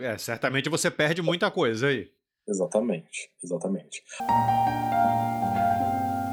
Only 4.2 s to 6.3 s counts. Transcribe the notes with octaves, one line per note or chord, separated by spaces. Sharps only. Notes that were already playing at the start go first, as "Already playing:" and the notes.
Already playing: A#3 G5
A#2 A#5
G5
D4 G5
F5
A#2
G2 G5
F5
G5
C4